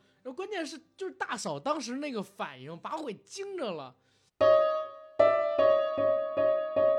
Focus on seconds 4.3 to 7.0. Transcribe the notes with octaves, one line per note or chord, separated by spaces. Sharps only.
C#5 D#5
D5 E5
C#5 D#5
C#5 D#5
C#5 D#5
C#5 D#5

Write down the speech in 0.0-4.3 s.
然后关键是就是大嫂当时那个反应把我给惊着了。